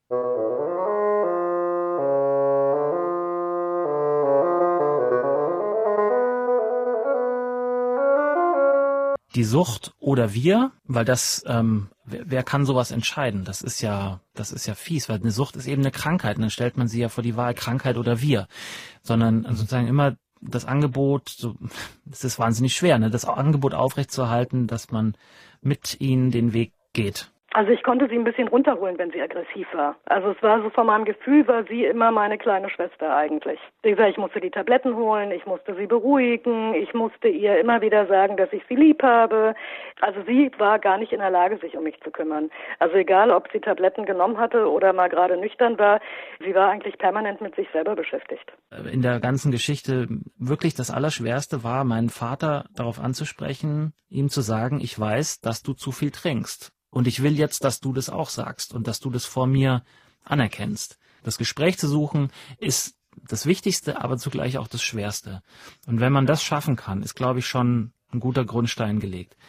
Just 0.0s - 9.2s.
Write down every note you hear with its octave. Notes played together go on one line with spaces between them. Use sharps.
B2
B2
A2
B2
D3
F3
F#3
G#3
F3
C#3
D3
F3
D3
C#3
F3
F3
D3
B2
B2
C#3
D3
F3
G#3
A3
G#3
G#3
B3
B3
A3
B3
B3
A3
C#4
B3
C#4
D4
F4
C#4
C#4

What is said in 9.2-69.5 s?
die Sucht oder wir, weil das, ähm, wer, wer kann sowas entscheiden? Das ist ja, das ist ja fies, weil eine Sucht ist eben eine Krankheit und dann stellt man sie ja vor die Wahl Krankheit oder wir, sondern sozusagen immer das Angebot, so, das ist wahnsinnig schwer, ne, das Angebot aufrechtzuerhalten, dass man mit ihnen den Weg geht. Also ich konnte sie ein bisschen runterholen, wenn sie aggressiv war. Also es war so von meinem Gefühl, war sie immer meine kleine Schwester eigentlich. Wie gesagt, ich musste die Tabletten holen, ich musste sie beruhigen, ich musste ihr immer wieder sagen, dass ich sie lieb habe. Also sie war gar nicht in der Lage, sich um mich zu kümmern. Also egal, ob sie Tabletten genommen hatte oder mal gerade nüchtern war, sie war eigentlich permanent mit sich selber beschäftigt. In der ganzen Geschichte wirklich das Allerschwerste war, meinen Vater darauf anzusprechen, ihm zu sagen, ich weiß, dass du zu viel trinkst. Und ich will jetzt, dass du das auch sagst und dass du das vor mir anerkennst. Das Gespräch zu suchen ist das Wichtigste, aber zugleich auch das Schwerste. Und wenn man das schaffen kann, ist, glaube ich, schon ein guter Grundstein gelegt.